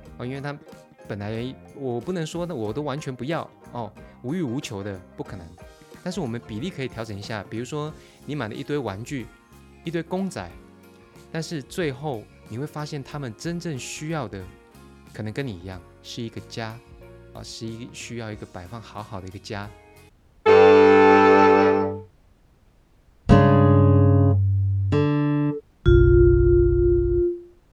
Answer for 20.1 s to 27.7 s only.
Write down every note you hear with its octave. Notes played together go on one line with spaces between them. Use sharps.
G2 A4
G2 C#3 G#3 D4
D3
F#1 B1 F4